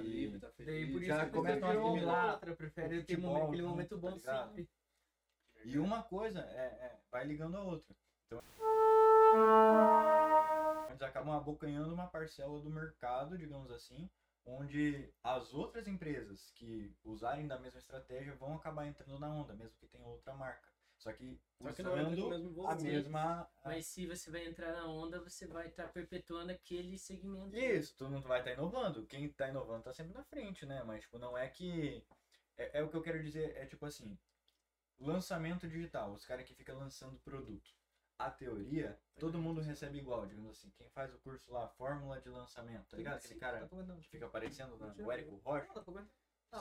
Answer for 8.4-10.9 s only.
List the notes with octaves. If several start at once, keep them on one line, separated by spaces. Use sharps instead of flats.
A4
A3
D#4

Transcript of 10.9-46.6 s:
eles acabam abocanhando uma parcela do mercado, digamos assim, onde as outras empresas que usarem da mesma estratégia vão acabar entrando na onda, mesmo que tenha outra marca. Só que Só que não entra com o usando mesmo a mesma. Mas se você vai entrar na onda, você vai estar perpetuando aquele segmento. Isso, todo mundo vai estar inovando. Quem está inovando está sempre na frente, né? Mas tipo, não é que. É, é o que eu quero dizer, é tipo assim, lançamento digital, os caras que ficam lançando produto. A teoria, todo mundo recebe igual, digamos assim. Quem faz o curso lá, fórmula de lançamento, tá ligado? Aquele cara que fica aparecendo o Érico Rocha. Ah,